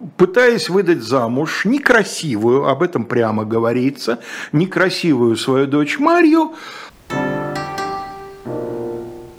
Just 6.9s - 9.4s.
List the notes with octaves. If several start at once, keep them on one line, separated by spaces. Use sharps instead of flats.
F2 D3 G3 A4
G4
G4
B1 A#2 F3 A#3 D4